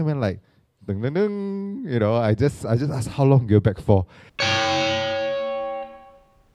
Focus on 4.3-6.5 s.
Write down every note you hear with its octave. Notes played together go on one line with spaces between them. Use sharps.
C#5 G5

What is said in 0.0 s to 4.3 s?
went like, ding, ding, ding. You know, I just I just asked how long you're back for.